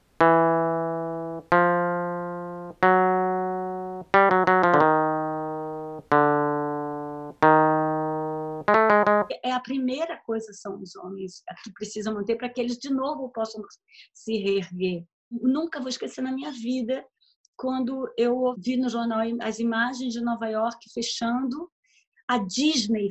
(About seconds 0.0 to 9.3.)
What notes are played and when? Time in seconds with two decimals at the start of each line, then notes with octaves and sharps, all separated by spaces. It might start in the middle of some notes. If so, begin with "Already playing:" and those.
0.21 E3
1.52 F3
2.83 F#3
4.14 G3
4.31 F#3
4.47 F#3
4.63 F3
4.74 D3
4.80 D#3
6.12 D3
7.43 D#3
8.68 G#3
8.74 A3
8.90 G#3
9.07 G#3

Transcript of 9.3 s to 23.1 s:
é a primeira coisa são os homens que precisam manter para que eles de novo possam se reerguer. Nunca vou esquecer na minha vida quando eu vi no jornal as imagens de Nova York fechando, a Disney